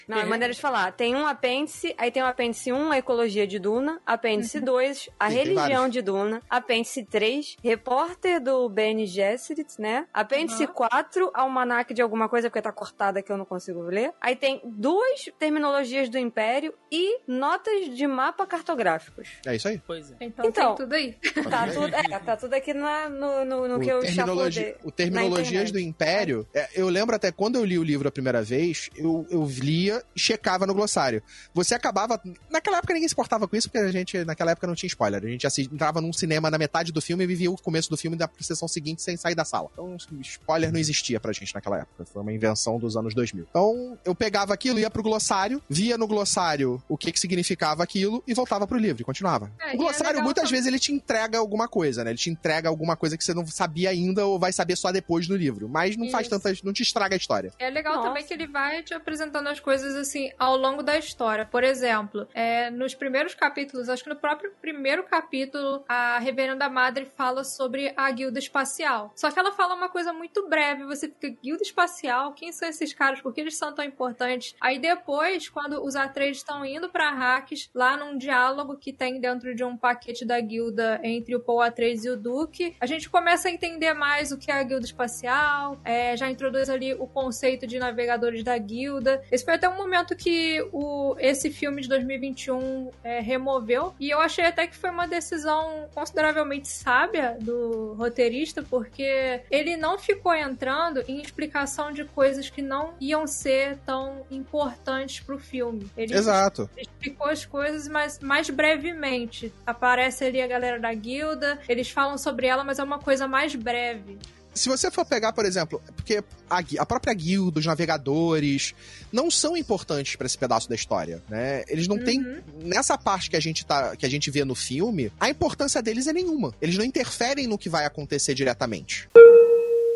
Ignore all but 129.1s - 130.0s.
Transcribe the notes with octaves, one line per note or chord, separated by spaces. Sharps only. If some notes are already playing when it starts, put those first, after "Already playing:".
A#4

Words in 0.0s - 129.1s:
Não, é maneira de falar. Tem um apêndice, aí tem o apêndice 1, a ecologia de Duna, apêndice 2, a Sim, tem religião de Duna, apêndice 3, repórter do Bene Gesserit, né? Apêndice 4, almanac de alguma coisa, porque tá cortada que eu não consigo ler. Aí tem duas terminologias do Império e notas de mapa cartográficos. É isso aí. Pois é. Então, Então. tem tudo aí. Tá tudo, é, tá tudo aqui na- no, no, no o, que eu terminologi- chapodei. o Terminologias do. Império, é, eu lembro até quando eu li o livro a primeira vez, eu, eu lia e checava no glossário. Você acabava. Naquela época ninguém se importava com isso, porque a gente, naquela época, não tinha spoiler. A gente entrava num cinema na metade do filme e vivia o começo do filme da sessão seguinte sem sair da sala. Então, spoiler não existia pra gente naquela época. Foi uma invenção dos anos 2000. Então, eu pegava aquilo, ia pro glossário, via no glossário o que que significava aquilo e voltava pro livro e continuava. É, o é glossário, legal muitas também- vezes, ele te entrega alguma coisa, né? Ele te entrega alguma coisa que você não sabia ainda ou vai saber só depois no livro. Mas não faz Isso. tantas. não te estraga a história. É legal Nossa. também que ele vai te apresentando as coisas assim ao longo da história. Por exemplo, é, nos primeiros capítulos, acho que no próprio primeiro capítulo, a Reverenda Madre fala sobre a guilda espacial. Só que ela fala uma coisa muito breve. Você fica, guilda espacial? Quem são esses caras? Por que eles são tão importantes? Aí depois, quando os Atreides estão indo pra Arrakis, lá num diálogo que tem dentro de um paquete da guilda entre o Paul Atreides e o Duque, a gente começa a entender mais o que é a guilda espacial, é, já introduz ali o conceito de navegadores da guilda. Esse foi até um momento que o, esse filme de 2021 é, removeu, e eu achei até que foi uma decisão consideravelmente sábia do roteirista, porque ele não ficou entrando em explicação de coisas que não iam ser tão importantes pro filme. Ele Exato. explicou as coisas, mas mais brevemente. Aparece ali a galera da guilda, eles falam sobre ela, mas é uma coisa mais breve. Se você for pegar, por exemplo, porque a, a própria guilda, os navegadores, não são importantes pra esse pedaço da história, né? Eles não têm nessa parte que a gente tá, que a gente vê no filme, a importância deles é nenhuma. Eles não interferem no que vai acontecer diretamente.